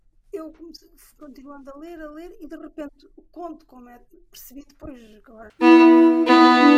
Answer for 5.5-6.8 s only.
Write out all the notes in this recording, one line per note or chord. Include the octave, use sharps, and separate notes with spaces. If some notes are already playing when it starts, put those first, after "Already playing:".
B3 E4
B3 E4
D4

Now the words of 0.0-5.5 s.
eu continuando a ler, a ler, e de repente o conto, como é percebi depois, agora